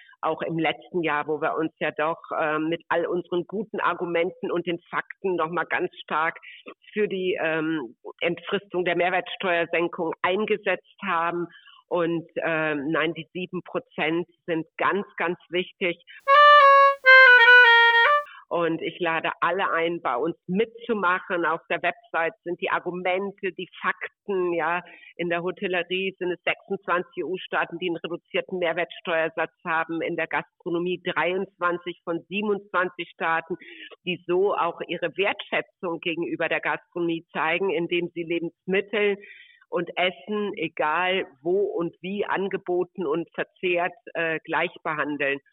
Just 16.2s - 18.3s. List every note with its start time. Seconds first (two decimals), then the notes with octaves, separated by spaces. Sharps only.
16.28 C#5
16.35 D5
16.60 C#5
17.06 C5
17.26 B4
17.39 A#4
17.46 B4
17.65 A#4
17.92 A#4
18.06 D5